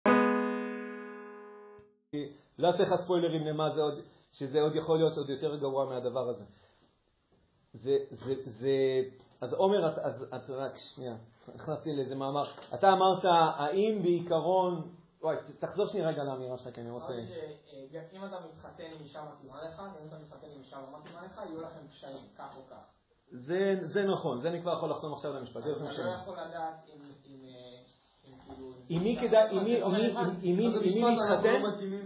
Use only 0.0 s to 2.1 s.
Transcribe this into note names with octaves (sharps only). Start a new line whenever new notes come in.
G#3 B3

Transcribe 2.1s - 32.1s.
לא אעשה לך ספוילרים למה זה עוד, שזה עוד יכול להיות עוד יותר גרוע מהדבר הזה. זה, זה, זה, אז עומר, את, אז, את רק, שנייה, נכנסתי לאיזה מאמר. אתה אמרת, האם בעיקרון, וואי, תחזור שנייה רגע לאמירה שלך, כי אני רוצה... אם אתה מתחתן עם אישה מתאימה לך, ואם אתה מתחתן עם אישה לא מתאימה לך, יהיו לכם קשיים, כך או כך. זה, זה נכון, זה אני כבר יכול לחתום עכשיו למשפט. אתה לא יכול לדעת אם עם מי כדאי, עם מי להתחתן,